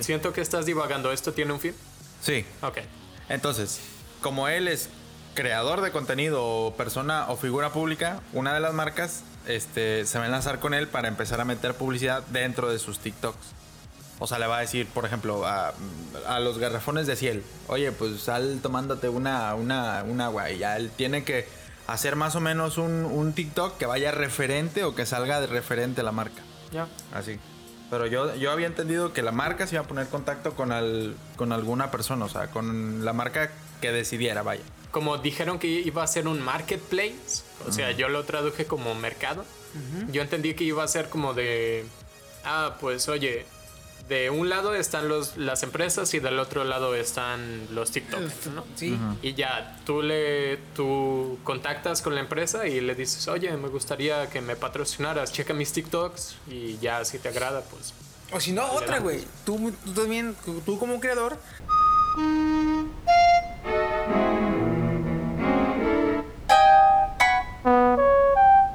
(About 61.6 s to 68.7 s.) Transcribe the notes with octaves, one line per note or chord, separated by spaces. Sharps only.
D#6
D#4
F5
F#4 A4 D#5
G#3 A3 C4 E4 F#4 G#4
A#2 E3
D#2 E3
G#3 A#3 C4 C#4 F#4 G#4
D4 E4 A4 A#4
D#5 G5 G#5
F#5 G#5 B5 C#6
B3
C#5
G5